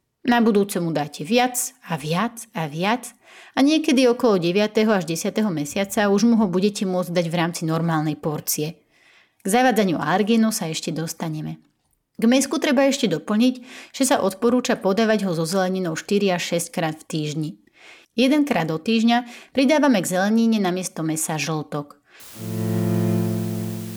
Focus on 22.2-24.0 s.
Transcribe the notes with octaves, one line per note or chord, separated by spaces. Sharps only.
A2 F3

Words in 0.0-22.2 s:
Na budúce mu dáte viac a viac a viac a niekedy okolo 9. až 10. mesiaca už mu ho budete môcť dať v rámci normálnej porcie. K zavádzaniu alergénu sa ešte dostaneme. K mesku treba ešte doplniť, že sa odporúča podávať ho so zeleninou 4 až 6 krát v týždni. Jedenkrát do týždňa pridávame k zelenine na miesto mesa žltok.